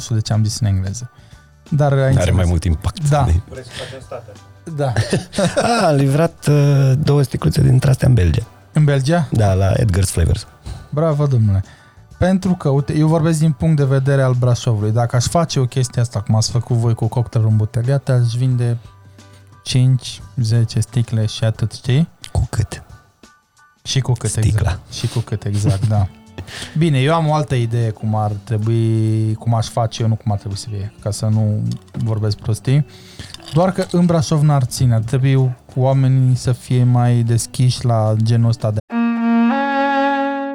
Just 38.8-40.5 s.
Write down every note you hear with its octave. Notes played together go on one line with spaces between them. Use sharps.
A#3
A#3
C#4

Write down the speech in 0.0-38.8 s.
știu de ce am zis în engleză. Dar ai Are înțeles. mai mult impact. Da. Vrei să facem state? Da. A, a livrat uh, două sticluțe dintre astea în Belgia. În Belgia? Da, la Edgar's Flavors. Bravo, domnule. Pentru că, uite, eu vorbesc din punct de vedere al Brașovului. Dacă aș face o chestie asta, cum ați făcut voi cu cocktailul îmbuteliat, aș vinde 5-10 sticle și atât, știi? Cu cât? Și cu cât Sticla. exact. Și cu cât exact, da. Bine, eu am o altă idee cum ar trebui, cum aș face eu, nu cum ar trebui să fie, ca să nu vorbesc prostii. Doar că în Brașov n-ar ține, ar trebui oamenii să fie mai deschiși la genul ăsta de